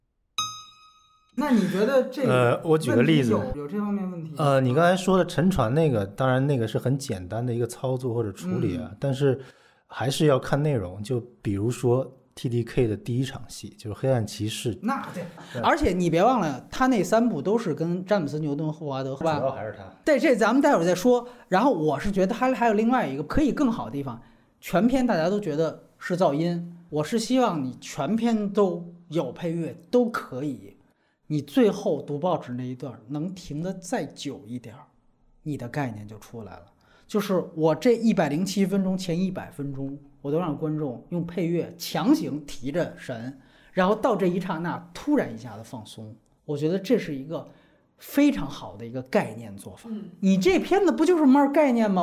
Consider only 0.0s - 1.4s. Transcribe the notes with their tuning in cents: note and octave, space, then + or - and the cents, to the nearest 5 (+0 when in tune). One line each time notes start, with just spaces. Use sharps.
D#6 +25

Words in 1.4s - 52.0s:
那你觉得这呃，我举个例子，有这方面问题？呃，你刚才说的沉船那个，当然那个是很简单的一个操作或者处理啊，但是还是要看内容。就比如说。T D K 的第一场戏就是黑暗骑士，那对，而且你别忘了，他那三部都是跟詹姆斯牛顿霍华德，主要还是他。对，这咱们待会儿再说。然后我是觉得还还有另外一个可以更好的地方，全篇大家都觉得是噪音，我是希望你全篇都有配乐都可以，你最后读报纸那一段能停的再久一点儿，你的概念就出来了。就是我这一百零七分钟前一百分钟，我都让观众用配乐强行提着神，然后到这一刹那突然一下子放松。我觉得这是一个非常好的一个概念做法。你这片子不就是卖概念吗？